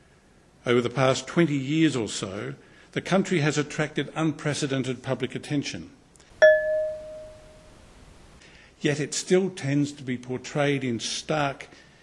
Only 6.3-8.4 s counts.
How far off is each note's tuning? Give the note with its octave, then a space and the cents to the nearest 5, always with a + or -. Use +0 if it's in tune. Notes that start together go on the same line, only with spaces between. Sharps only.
D#5 -5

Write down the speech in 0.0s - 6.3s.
Over the past 20 years or so, the country has attracted unprecedented public attention,